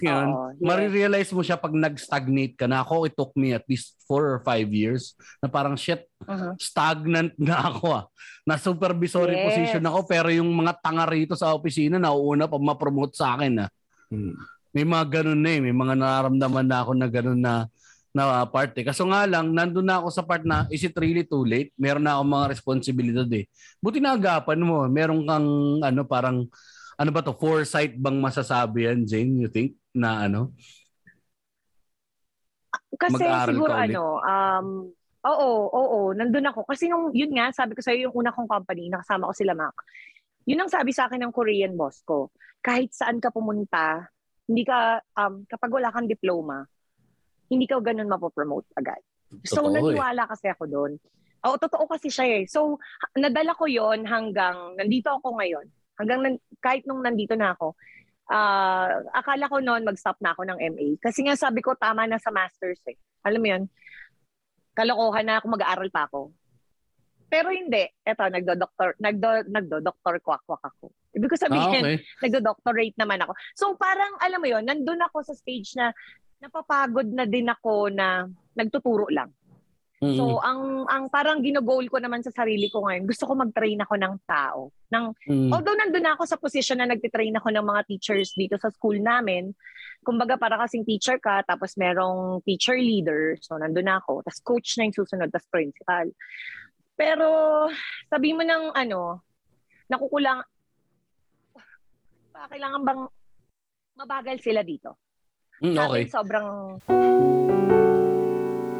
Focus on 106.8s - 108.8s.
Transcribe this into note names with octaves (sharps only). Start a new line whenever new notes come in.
B3 F#4
C#3
G3 G4
F#4 A4